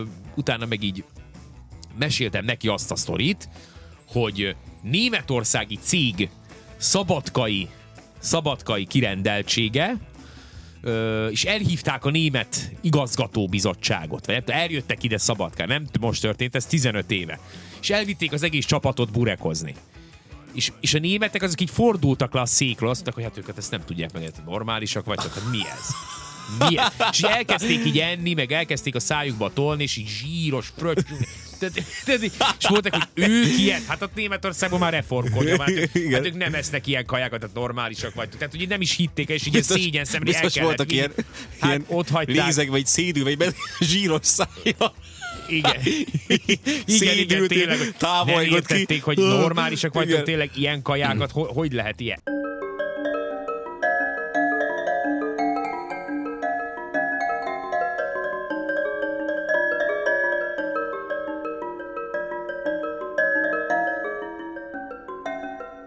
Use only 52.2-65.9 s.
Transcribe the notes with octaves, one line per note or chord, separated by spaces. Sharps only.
D4 C#5
A#4
G4
C#5 D5
D4
D5 E5
A#4
C#4
A#4
F4
C#5 D#5 F5
C#4
A#4
D4 D#5 F5
A4
D5 E5
F4
E5
C#5 D#5 F5
D4
A4
D4 F5 G5
A#4 G5
F#5 G#5
F4
C#5 F#5 G#5
D4
A#4
C#4 D#5 F5
A#4
F4
C#4 D#5 F5
C#4
F5 G5
A#4
G5
F#4 E5 F#5
F#4
D#5 F5
B4
B4 C#5 D#5
F#4
D5
F#4
D#4 C#5
C#5
D5
G#4
D#4 C#5
D#4
D5
C#5
D#5
F4 D5
B4
D5 E5
G#4
F4 C#5 D#5
F4
D5
B4
D#4 C#5
A#4
G4
C#5 D5
D#4
A#4
F4
C#5
A#4
F4 D5
F4
C#5
D#4 D5
A#4
F#4
C#5 D#5
D#4
D5 E5
A#4
E4 D#5 F5
C#5
G#4
E4
E4
C#5
C#4
B4
F#4
C#4 E5 F#5
C#4
B4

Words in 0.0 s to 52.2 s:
utána meg így meséltem neki azt a sztorit, hogy németországi cég szabadkai, szabadkai kirendeltsége, ö, és elhívták a német igazgatóbizottságot, vagy eljöttek ide Szabadkán, nem most történt, ez 15 éve. És elvitték az egész csapatot burekozni. És, és a németek azok így fordultak le a székről, azt mondták, hogy hát őket ezt nem tudják meg, hát normálisak vagytok, hát mi ez? Mi? És elkezdték így enni, meg elkezdték a szájukba tolni, és így zsíros, fröccs, tehát, tehát, és mondták, hogy ők ilyet, hát ott Németországban már reformkodja, hát, ők, Igen. hát ők nem esznek ilyen kajákat, tehát normálisak vagytok. Tehát ugye nem is hitték, és így szégyen szemre el kellett voltak ilyen, hát ilyen ott hagyták. lézeg, vagy szédű, vagy zsíros szája. Igen. igen, igen, tényleg, hogy távolygott hogy normálisak vagytok, tényleg ilyen kajákat, hogy, hogy lehet ilyen